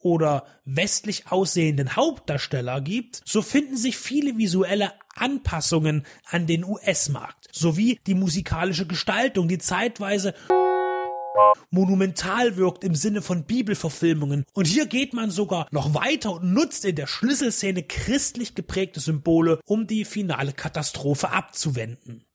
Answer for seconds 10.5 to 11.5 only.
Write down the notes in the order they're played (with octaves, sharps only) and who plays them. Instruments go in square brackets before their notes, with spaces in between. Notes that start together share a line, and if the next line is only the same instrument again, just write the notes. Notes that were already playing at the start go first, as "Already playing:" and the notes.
Already playing: [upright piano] F#4 [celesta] C5 F5 G#5 B5
[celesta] C5 D#5 G#5 C6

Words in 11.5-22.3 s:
monumental wirkt im Sinne von Bibelverfilmungen. Und hier geht man sogar noch weiter und nutzt in der Schlüsselszene christlich geprägte Symbole, um die finale Katastrophe abzuwenden.